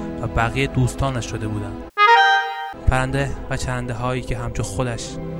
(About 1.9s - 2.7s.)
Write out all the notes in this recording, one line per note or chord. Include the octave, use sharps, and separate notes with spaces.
G#4
A#4
G5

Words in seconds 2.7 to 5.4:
پرنده و چرنده هایی که همچون خودش